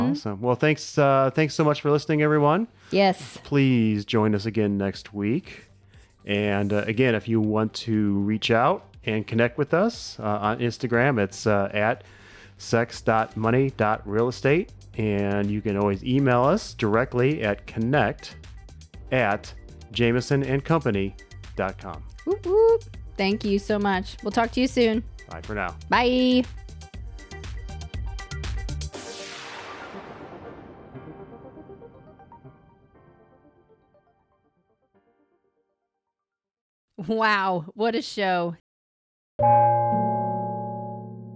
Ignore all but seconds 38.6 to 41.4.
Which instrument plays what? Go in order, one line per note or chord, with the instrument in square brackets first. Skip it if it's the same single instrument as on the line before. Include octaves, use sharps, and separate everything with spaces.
[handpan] A#2 C5 [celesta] D5 G#5
[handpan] F#3 A3